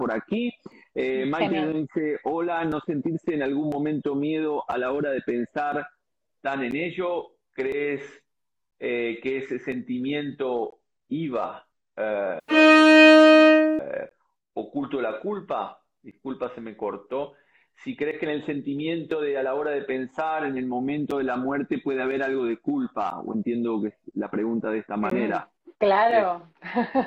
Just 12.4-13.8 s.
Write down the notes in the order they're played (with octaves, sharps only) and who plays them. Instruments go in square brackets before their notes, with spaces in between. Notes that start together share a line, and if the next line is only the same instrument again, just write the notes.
[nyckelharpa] D#4 D#5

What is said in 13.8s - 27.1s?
oculto la culpa? Disculpa, se me cortó. Si crees que en el sentimiento de a la hora de pensar, en el momento de la muerte, puede haber algo de culpa, o entiendo que es la pregunta de esta manera. Claro,